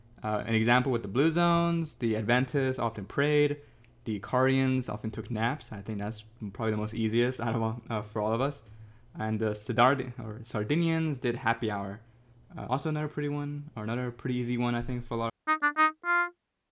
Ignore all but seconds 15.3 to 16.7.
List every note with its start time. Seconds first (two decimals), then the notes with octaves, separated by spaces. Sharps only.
15.48 D#4
15.63 D4
15.77 D#4
16.06 F4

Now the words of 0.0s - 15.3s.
uh, an example with the blue zones, the Adventists often prayed, the Ikarians often took naps. I think that's probably the most easiest out of all, uh, for all of us. And the Sardard or Sardinians did happy hour. Uh, also another pretty one, or another pretty easy one, I think, for a lot